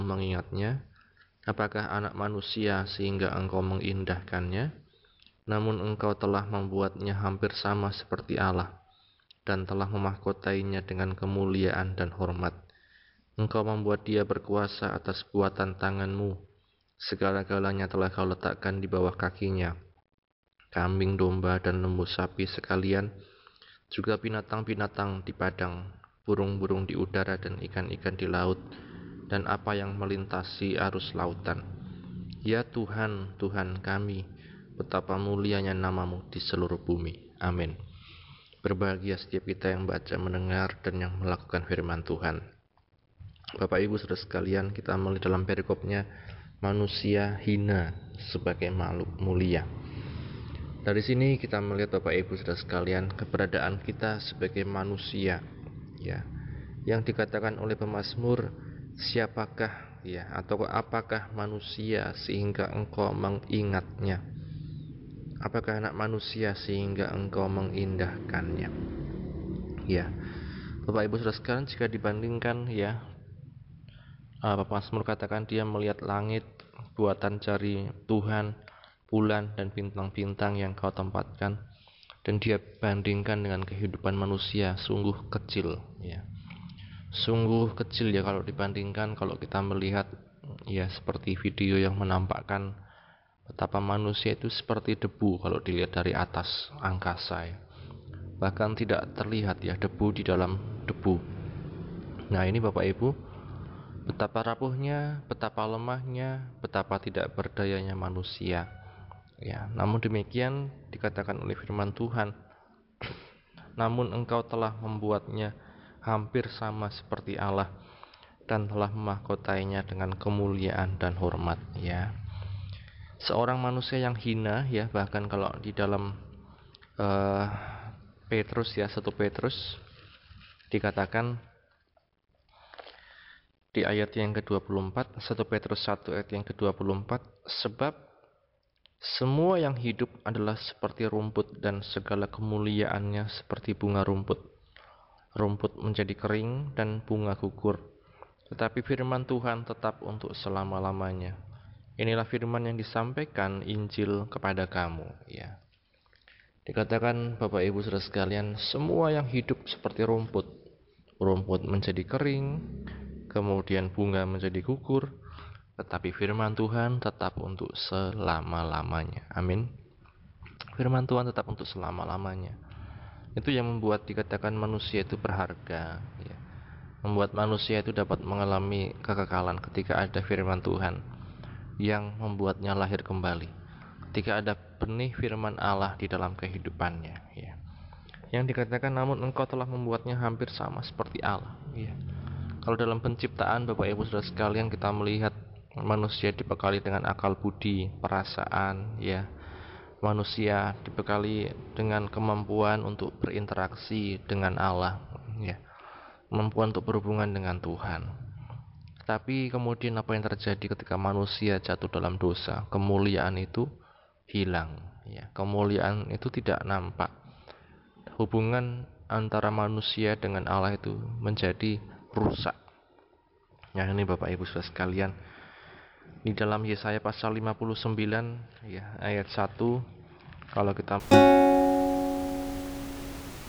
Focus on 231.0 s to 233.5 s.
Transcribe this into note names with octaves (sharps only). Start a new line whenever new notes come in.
C#4 F#4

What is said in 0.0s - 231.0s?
mengingatnya? Apakah anak manusia sehingga engkau mengindahkannya? Namun engkau telah membuatnya hampir sama seperti Allah, dan telah memahkotainya dengan kemuliaan dan hormat. Engkau membuat dia berkuasa atas buatan tanganmu. Segala-galanya telah kau letakkan di bawah kakinya kambing, domba, dan lembu sapi sekalian, juga binatang-binatang di padang, burung-burung di udara, dan ikan-ikan di laut, dan apa yang melintasi arus lautan. Ya Tuhan, Tuhan kami, betapa mulianya namamu di seluruh bumi. Amin. Berbahagia setiap kita yang baca, mendengar, dan yang melakukan firman Tuhan. Bapak Ibu saudara sekalian, kita melihat dalam perikopnya manusia hina sebagai makhluk mulia. Dari sini kita melihat Bapak Ibu Saudara sekalian keberadaan kita sebagai manusia ya. Yang dikatakan oleh pemazmur siapakah ya atau apakah manusia sehingga engkau mengingatnya? Apakah anak manusia sehingga engkau mengindahkannya? Ya. Bapak Ibu Saudara sekalian jika dibandingkan ya Bapak Mazmur katakan dia melihat langit buatan jari Tuhan bulan dan bintang-bintang yang kau tempatkan. Dan dia bandingkan dengan kehidupan manusia sungguh kecil ya. Sungguh kecil ya kalau dibandingkan kalau kita melihat ya seperti video yang menampakkan betapa manusia itu seperti debu kalau dilihat dari atas angkasa ya. bahkan tidak terlihat ya debu di dalam debu. Nah ini Bapak Ibu betapa rapuhnya betapa lemahnya betapa tidak berdayanya manusia Ya, namun demikian dikatakan oleh firman Tuhan, namun engkau telah membuatnya hampir sama seperti Allah dan telah memahkotainya dengan kemuliaan dan hormat ya. Seorang manusia yang hina ya bahkan kalau di dalam uh, Petrus ya satu Petrus dikatakan di ayat yang ke-24 1 Petrus 1 ayat yang ke-24 sebab semua yang hidup adalah seperti rumput dan segala kemuliaannya seperti bunga rumput. Rumput menjadi kering dan bunga gugur. Tetapi firman Tuhan tetap untuk selama-lamanya. Inilah firman yang disampaikan Injil kepada kamu, ya. Dikatakan Bapak Ibu Saudara sekalian, semua yang hidup seperti rumput. Rumput menjadi kering, kemudian bunga menjadi gugur, tetapi firman Tuhan tetap untuk selama-lamanya. Amin. Firman Tuhan tetap untuk selama-lamanya. Itu yang membuat dikatakan manusia itu berharga, ya. Membuat manusia itu dapat mengalami kekekalan ketika ada firman Tuhan yang membuatnya lahir kembali. Ketika ada benih firman Allah di dalam kehidupannya, ya. Yang dikatakan namun engkau telah membuatnya hampir sama seperti Allah, ya. Kalau dalam penciptaan Bapak Ibu Saudara sekalian kita melihat manusia dibekali dengan akal budi, perasaan, ya, manusia dibekali dengan kemampuan untuk berinteraksi dengan Allah ya. Kemampuan untuk berhubungan dengan Tuhan. Tapi kemudian apa yang terjadi ketika manusia jatuh dalam dosa? Kemuliaan itu hilang ya. Kemuliaan itu tidak nampak. Hubungan antara manusia dengan Allah itu menjadi rusak. Ya ini Bapak Ibu Saudara sekalian di dalam Yesaya pasal 59 ya ayat 1 kalau kita